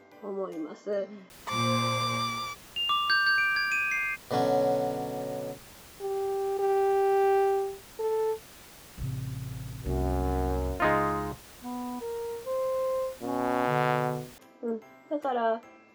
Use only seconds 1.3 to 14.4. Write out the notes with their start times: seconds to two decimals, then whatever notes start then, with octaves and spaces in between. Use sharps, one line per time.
1.49 A#2 C5 D6
2.76 F7
2.89 D6
3.10 G6
3.27 G6
3.38 D7
3.56 G#6
3.72 D#7
3.91 C7
4.31 B2 D3 F#3 C#4
6.01 G4
6.59 G4
7.99 A4
8.98 A1 C3
9.85 C2 F#2 A#3
10.80 C#2 G#3 D#4 F4
11.62 B3
12.01 A#4
12.46 C5
13.22 B2 C#4
13.67 D3